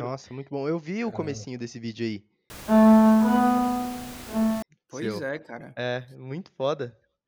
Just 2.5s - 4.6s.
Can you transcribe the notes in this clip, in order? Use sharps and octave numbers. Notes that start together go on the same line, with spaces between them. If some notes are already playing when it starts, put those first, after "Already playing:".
A3
B3
A3